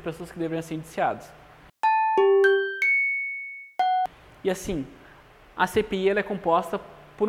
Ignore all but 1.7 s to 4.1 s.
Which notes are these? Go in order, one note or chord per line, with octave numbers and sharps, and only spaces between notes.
A5
G4
G6
C#7
F#5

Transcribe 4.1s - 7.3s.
E assim, a CPI é composta por